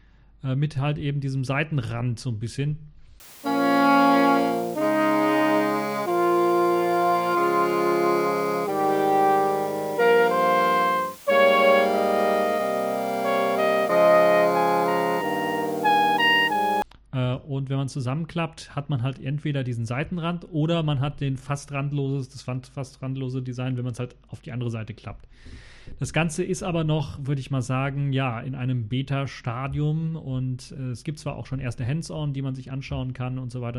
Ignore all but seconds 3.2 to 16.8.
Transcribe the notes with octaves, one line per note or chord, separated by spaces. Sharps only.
A#2 F3 A#3 C#4
C#3 G#3 D#4
A#2 F3 A#3 F4
C#3 F3 G#3
G#2 D#3 G3 G4
G2 F3 A#3 A#4
C5
G#2 G3 A#3 C#5
D#5
C3 G3 A#3
C#5
D#5
C#3 F3 G#3 D#5
G#5
A#5
G2 D#3 A#3
G#5
A#5
G#2 G3 G#5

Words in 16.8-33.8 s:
Äh, und wenn man zusammenklappt, hat man halt entweder diesen Seitenrand oder man hat den fast randloses, das fast randlose Design, wenn man es halt auf die andere Seite klappt. Das Ganze ist aber noch, würde ich mal sagen, ja, in einem Beta-Stadium und äh, es gibt zwar auch schon erste Hands-on, die man sich anschauen kann und so weiter